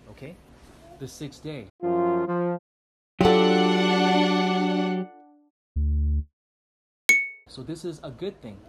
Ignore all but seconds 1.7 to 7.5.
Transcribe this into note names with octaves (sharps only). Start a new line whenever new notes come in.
F#2 F3 F4
F3
F#3 D4 F4 G4 A4 F#5
D2
C#7